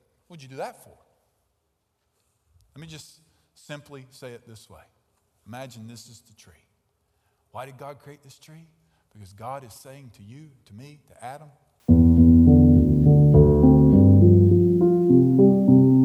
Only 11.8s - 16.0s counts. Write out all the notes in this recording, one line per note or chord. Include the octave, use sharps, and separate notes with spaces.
E2
E2
D3
D2
D3
D2
C4
G2
F3
F3
F4
C3
G3
C3